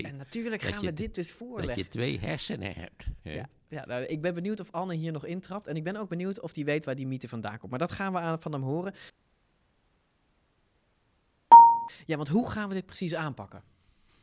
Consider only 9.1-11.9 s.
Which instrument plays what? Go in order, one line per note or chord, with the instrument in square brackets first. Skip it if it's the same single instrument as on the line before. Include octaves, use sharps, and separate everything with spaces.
[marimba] A#5